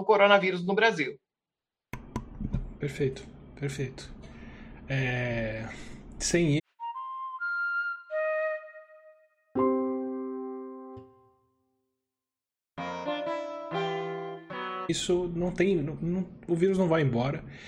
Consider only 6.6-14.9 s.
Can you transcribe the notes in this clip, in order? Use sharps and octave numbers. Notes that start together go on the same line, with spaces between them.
A#5
C6
F6
D#5
C4 G4 C6
F2 A#3
D4 F4
E4
E3 F4 G4
F#3 B3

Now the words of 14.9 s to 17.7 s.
isso, não tem. Não, não, o vírus não vai embora.